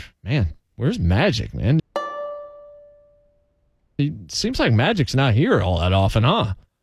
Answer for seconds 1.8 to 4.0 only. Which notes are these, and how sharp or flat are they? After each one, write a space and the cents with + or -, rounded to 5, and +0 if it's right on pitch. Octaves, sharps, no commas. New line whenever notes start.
D5 -10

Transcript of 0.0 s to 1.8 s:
man, where's Magic, man?